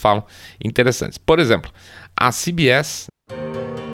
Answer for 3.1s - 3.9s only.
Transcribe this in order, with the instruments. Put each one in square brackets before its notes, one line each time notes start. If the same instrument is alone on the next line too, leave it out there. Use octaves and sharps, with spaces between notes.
[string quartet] D#2 D#3 [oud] C3
[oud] B2
C#3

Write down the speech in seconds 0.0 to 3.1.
falam, interessantes. Por exemplo, a CBS,